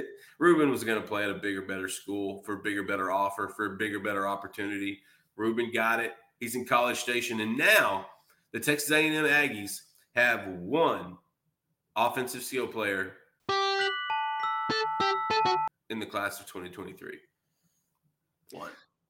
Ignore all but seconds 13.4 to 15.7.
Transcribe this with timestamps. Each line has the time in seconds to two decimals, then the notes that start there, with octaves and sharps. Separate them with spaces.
13.49 G4 D6
13.79 F#6 B6 F#7
14.10 A5
14.40 E6 B6
14.70 A4 A5
15.00 G4 E6 B6
15.31 A4 A5
15.46 F#4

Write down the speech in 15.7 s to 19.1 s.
in the class of 2023. One.